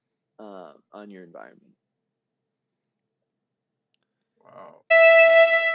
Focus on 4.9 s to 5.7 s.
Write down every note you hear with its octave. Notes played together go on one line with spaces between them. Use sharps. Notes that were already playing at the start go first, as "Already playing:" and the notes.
Already playing: E5
E5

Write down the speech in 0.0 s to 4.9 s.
uh, on your environment. Wow.